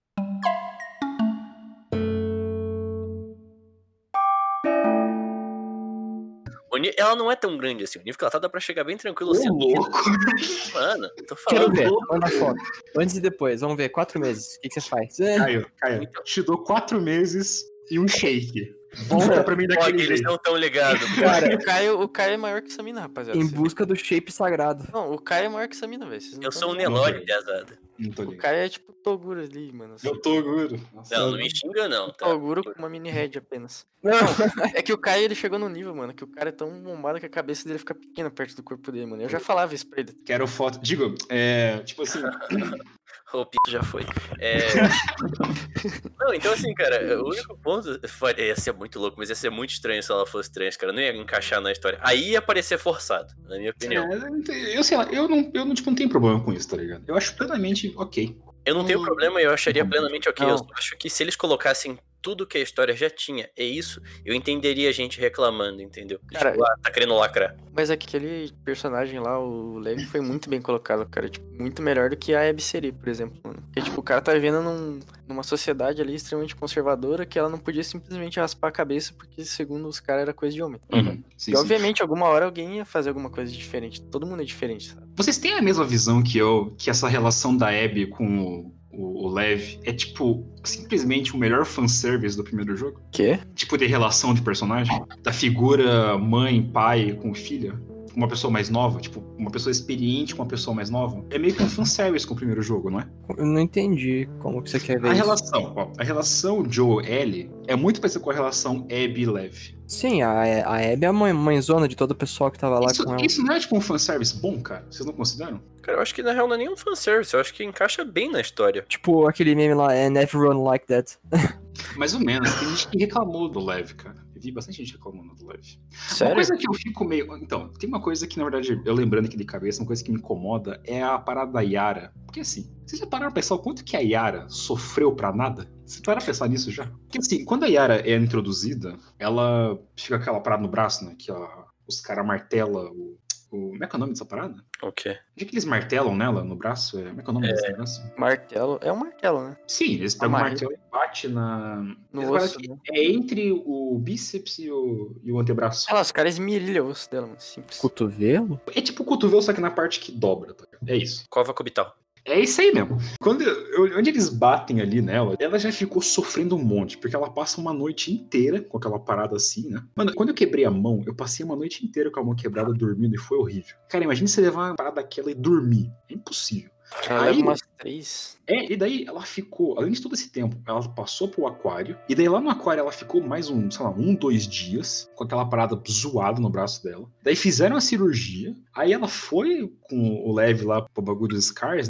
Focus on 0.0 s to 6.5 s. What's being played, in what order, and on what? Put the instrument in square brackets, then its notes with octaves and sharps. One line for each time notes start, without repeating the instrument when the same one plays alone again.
[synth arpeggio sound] G3
E5 F5 B5 C6 G#6
A#6
C#4
A3
[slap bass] F#2 [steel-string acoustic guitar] A3
[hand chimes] G5 D6
C#4 E4 D5 E5 G#5
A3 F4 G5